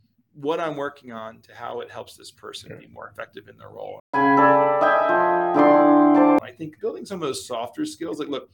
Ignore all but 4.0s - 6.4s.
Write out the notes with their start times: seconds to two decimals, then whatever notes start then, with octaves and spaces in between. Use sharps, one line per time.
4.13 C#3 G5 G#5 B5
4.37 A4 D5
4.81 D#5 E5 G5 G#5
5.09 F3
5.54 D3 E4 D5 C6
6.14 C5 A5 D6